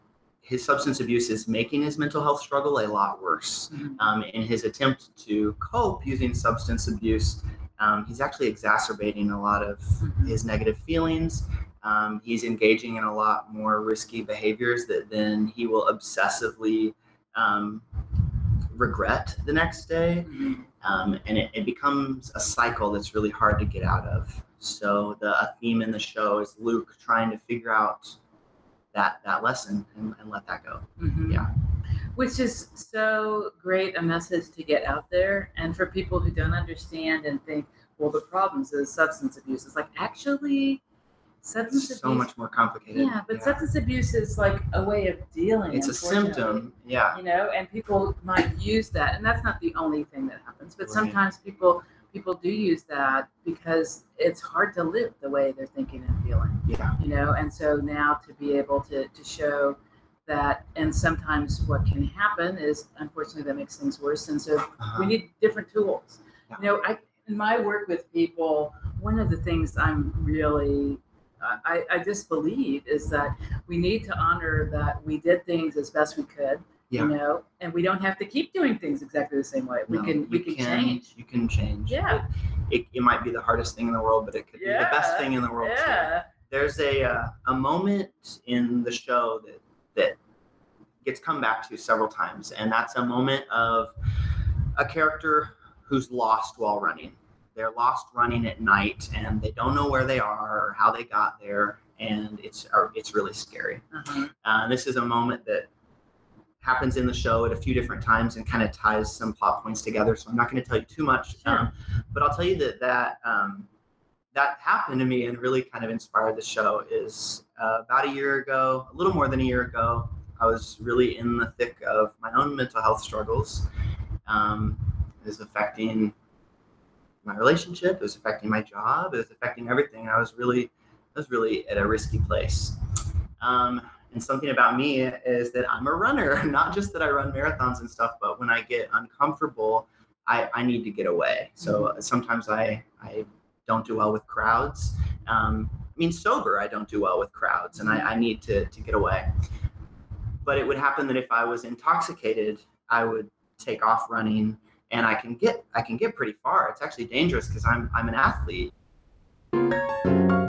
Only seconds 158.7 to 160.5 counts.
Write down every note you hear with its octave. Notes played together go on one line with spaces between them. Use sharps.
C#3 A#3 B3 F4
C#5 A#5 G#6 A#6
A5
F#2 C3 F#3 C#4 F4 A4
F5 C#6 F6